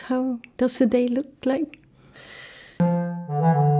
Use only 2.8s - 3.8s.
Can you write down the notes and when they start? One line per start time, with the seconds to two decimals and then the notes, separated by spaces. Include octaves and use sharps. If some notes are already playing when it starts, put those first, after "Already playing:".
Already playing: F3
3.28 D3
3.40 E3
3.53 D3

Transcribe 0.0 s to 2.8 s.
How does a day look like?